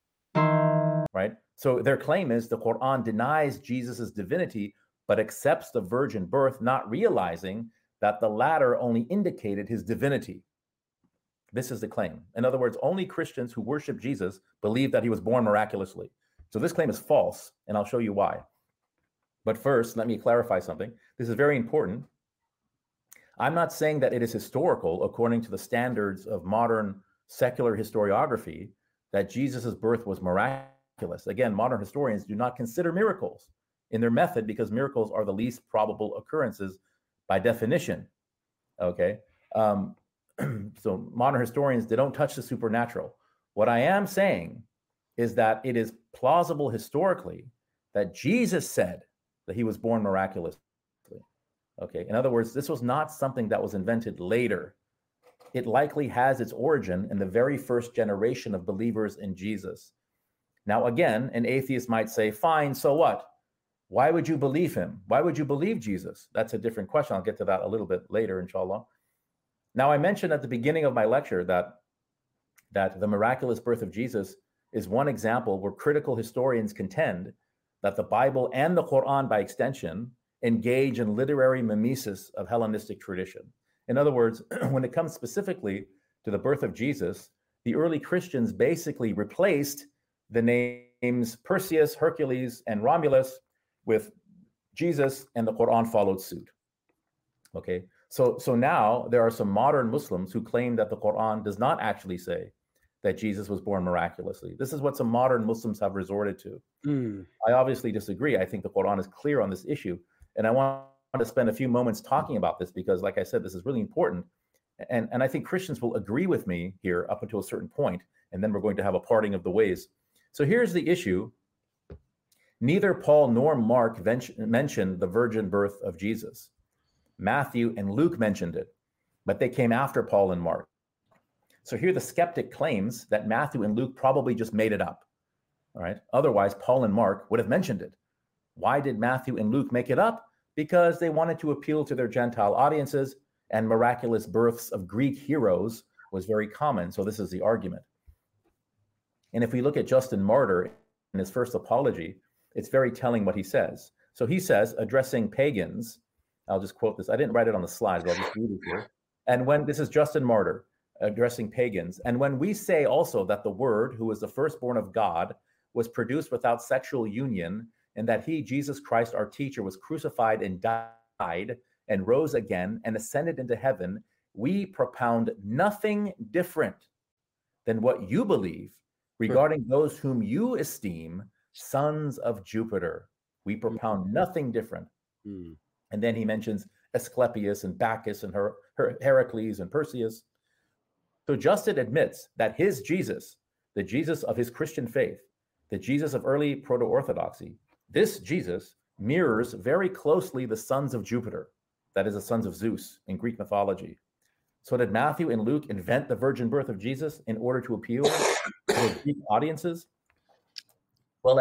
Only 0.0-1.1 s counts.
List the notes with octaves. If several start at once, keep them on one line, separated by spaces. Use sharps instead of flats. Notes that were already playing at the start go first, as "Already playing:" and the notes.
D#3 E3 A#4 E5 C6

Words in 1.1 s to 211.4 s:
right? So their claim is the Quran denies Jesus' divinity, but accepts the virgin birth, not realizing that the latter only indicated his divinity. This is the claim. In other words, only Christians who worship Jesus believe that he was born miraculously. So this claim is false, and I'll show you why. But first, let me clarify something. This is very important. I'm not saying that it is historical according to the standards of modern secular historiography that Jesus' birth was miraculous. Again, modern historians do not consider miracles in their method because miracles are the least probable occurrences by definition. Okay. Um, so modern historians, they don't touch the supernatural. What I am saying is that it is plausible historically that Jesus said that he was born miraculously. Okay. In other words, this was not something that was invented later. It likely has its origin in the very first generation of believers in Jesus. Now, again, an atheist might say, fine, so what? Why would you believe him? Why would you believe Jesus? That's a different question. I'll get to that a little bit later, inshallah. Now, I mentioned at the beginning of my lecture that, that the miraculous birth of Jesus is one example where critical historians contend that the Bible and the Quran, by extension, engage in literary mimesis of Hellenistic tradition. In other words, when it comes specifically to the birth of Jesus, the early Christians basically replaced the names Perseus, Hercules, and Romulus with Jesus, and the Quran followed suit. Okay, so so now there are some modern Muslims who claim that the Quran does not actually say that Jesus was born miraculously. This is what some modern Muslims have resorted to. Mm. I obviously disagree. I think the Quran is clear on this issue, and I want to spend a few moments talking about this because, like I said, this is really important. And, and I think Christians will agree with me here up until a certain point, and then we're going to have a parting of the ways. So here's the issue Neither Paul nor Mark mentioned the virgin birth of Jesus. Matthew and Luke mentioned it, but they came after Paul and Mark. So here the skeptic claims that Matthew and Luke probably just made it up. All right. Otherwise, Paul and Mark would have mentioned it. Why did Matthew and Luke make it up? Because they wanted to appeal to their Gentile audiences, and miraculous births of Greek heroes was very common. So this is the argument. And if we look at Justin Martyr in his first apology, it's very telling what he says. So he says, addressing pagans, I'll just quote this. I didn't write it on the slide, but I'll just read it here. And when this is Justin Martyr addressing pagans, and when we say also that the Word, who is the firstborn of God, was produced without sexual union, and that he, Jesus Christ, our teacher, was crucified and died and rose again and ascended into heaven, we propound nothing different than what you believe regarding those whom you esteem sons of Jupiter. We propound mm. nothing different. Mm. And then he mentions Asclepius and Bacchus and Her- Her- Heracles and Perseus. So Justin admits that his Jesus, the Jesus of his Christian faith, the Jesus of early proto orthodoxy, this Jesus mirrors very closely the sons of Jupiter, that is, the sons of Zeus in Greek mythology. So, did Matthew and Luke invent the virgin birth of Jesus in order to appeal to Greek audiences? Well,